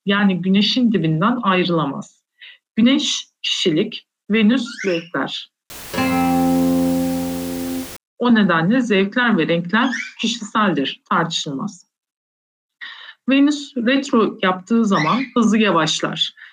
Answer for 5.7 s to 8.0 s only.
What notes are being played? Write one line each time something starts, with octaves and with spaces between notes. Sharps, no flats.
F2 C4